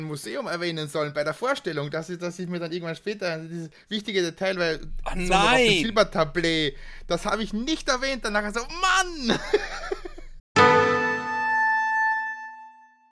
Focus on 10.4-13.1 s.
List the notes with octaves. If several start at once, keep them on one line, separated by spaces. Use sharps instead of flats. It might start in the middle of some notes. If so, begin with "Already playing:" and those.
B3 A4 A5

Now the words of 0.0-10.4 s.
Museum erwähnen sollen bei der Vorstellung, dass ich, dass ich mir dann irgendwann später dieses wichtige Detail, weil Ach, so nein. auf dem Silbertablett, das habe ich nicht erwähnt. Danach so, Mann!